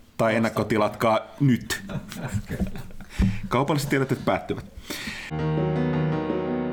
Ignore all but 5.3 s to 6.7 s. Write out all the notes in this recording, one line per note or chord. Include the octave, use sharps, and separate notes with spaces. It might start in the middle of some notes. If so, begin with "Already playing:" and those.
Already playing: D#2
D#3
F#3
B3
D#2
D#3
F#3
B3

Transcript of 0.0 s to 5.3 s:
tai ennakkotilatkaa nyt. Kaupalliset tiedot päättyvät.